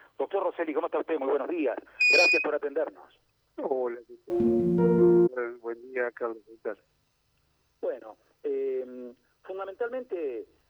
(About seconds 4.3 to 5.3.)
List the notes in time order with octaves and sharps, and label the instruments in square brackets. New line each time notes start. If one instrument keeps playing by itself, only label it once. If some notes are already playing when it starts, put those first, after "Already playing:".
Already playing: [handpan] F4 [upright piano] C#5
[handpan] A#3
F3
[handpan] A#3 [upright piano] A#4
[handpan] A#3 [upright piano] F4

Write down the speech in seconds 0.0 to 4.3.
Doctor Rosselli, ¿cómo está usted? Muy buenos días. Gracias por atendernos. Hola,